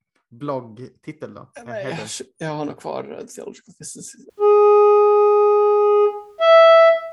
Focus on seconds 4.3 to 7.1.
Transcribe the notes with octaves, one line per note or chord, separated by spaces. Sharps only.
G#4
E5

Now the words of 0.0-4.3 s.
bloggtitel då? Nej, Header. jag, jag har nog kvar eh, theological physicist.